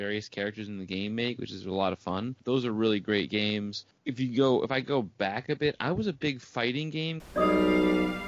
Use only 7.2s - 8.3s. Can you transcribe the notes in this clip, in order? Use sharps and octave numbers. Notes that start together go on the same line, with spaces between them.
B1 G3 D5 D#5 F5 D#6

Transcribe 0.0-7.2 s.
various characters in the game make, which is a lot of fun. Those are really great games. If you go, if I go back a bit, I was a big fighting game